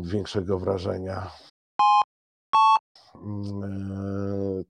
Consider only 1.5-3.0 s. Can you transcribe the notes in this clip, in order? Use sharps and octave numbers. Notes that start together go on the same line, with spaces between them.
G#5 C6
A5 C#6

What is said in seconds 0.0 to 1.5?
większego wrażenia